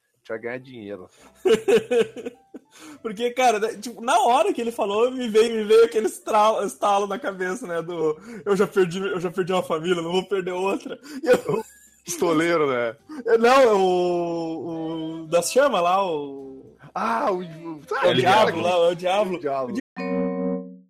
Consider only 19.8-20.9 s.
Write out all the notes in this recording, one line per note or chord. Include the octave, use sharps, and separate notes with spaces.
F#3 B3 C4 A#4 C#5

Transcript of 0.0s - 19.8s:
A gente vai ganhar dinheiro. Porque, cara, né, tipo, na hora que ele falou, me veio, me veio aquele estalo, estalo na cabeça, né? Do eu já perdi, eu já perdi uma família, não vou perder outra. E eu, Pistoleiro, né? eu- não, é o, o das chamas lá, o Ah, o, ah, É o diabo era- lá, é o diabo. O diabo.